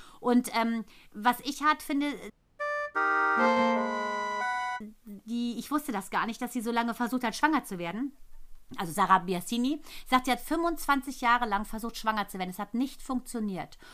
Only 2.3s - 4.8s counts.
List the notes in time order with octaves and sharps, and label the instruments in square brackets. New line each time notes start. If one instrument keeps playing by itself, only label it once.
[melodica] D5
D#4 G4 A#4
[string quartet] A#3 A4 C5
[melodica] G#3 [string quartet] B5
[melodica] F#5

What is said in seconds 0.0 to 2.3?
Und ähm, was ich hart finde,